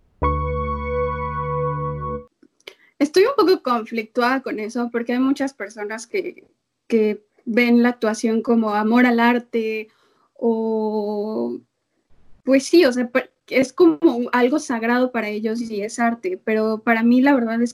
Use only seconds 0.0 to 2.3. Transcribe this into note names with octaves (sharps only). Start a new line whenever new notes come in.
D2 B4 C#6